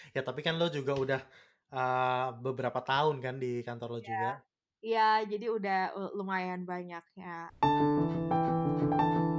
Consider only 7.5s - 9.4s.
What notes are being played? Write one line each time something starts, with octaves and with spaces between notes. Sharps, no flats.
D3 A5
D3
E3
E3
E3 G5
E3
D3
D3
G5
E3 A5
E3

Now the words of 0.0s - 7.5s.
Ya tapi kan lo juga udah uh, beberapa tahun kan di kantor lo yeah. juga Iya, jadi udah lumayan banyak ya.